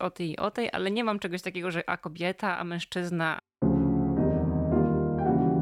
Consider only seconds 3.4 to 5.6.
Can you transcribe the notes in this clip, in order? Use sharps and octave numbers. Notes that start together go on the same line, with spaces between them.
D2 C#3 F3
E2 C3 D#3 G3 D#4 D#5
D#2 D#3 G3 A#3 D#4 F4 F5
G5
D#2 C#3 E3 G3 F#4 F#5